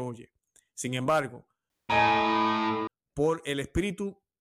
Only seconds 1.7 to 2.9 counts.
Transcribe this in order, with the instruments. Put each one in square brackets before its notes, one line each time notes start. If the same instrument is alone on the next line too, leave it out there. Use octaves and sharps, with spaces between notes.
[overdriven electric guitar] A2 [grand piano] D#5 G#5 A#5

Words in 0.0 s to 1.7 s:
oye. Sin embargo,